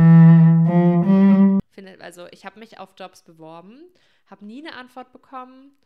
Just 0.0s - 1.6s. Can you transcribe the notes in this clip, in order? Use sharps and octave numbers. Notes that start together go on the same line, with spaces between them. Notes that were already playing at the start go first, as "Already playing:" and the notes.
Already playing: E3
F3
G3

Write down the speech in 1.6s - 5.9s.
Finde, also ich habe mich auf Jobs beworben, habe nie eine Antwort bekommen.